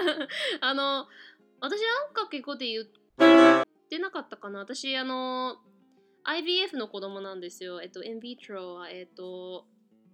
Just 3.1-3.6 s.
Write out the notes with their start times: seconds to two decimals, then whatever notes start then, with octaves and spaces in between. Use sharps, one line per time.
3.19 C3 C#4 E4
3.37 C3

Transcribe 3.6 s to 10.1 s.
てなかったかな私あの IVF の子供なんですよえっとインビトロはえっと